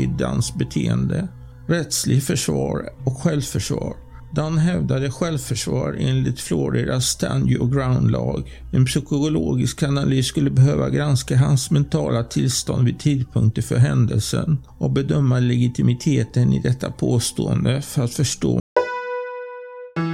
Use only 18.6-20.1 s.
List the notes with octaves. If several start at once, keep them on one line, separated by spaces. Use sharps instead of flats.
B4
E3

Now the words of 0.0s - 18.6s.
i dansbeteende. Rättslig försvar och självförsvar. Dan hävdade självförsvar enligt Floridas stand your ground-lag. En psykologisk analys skulle behöva granska hans mentala tillstånd vid tidpunkten för händelsen och bedöma legitimiteten i detta påstående för att förstå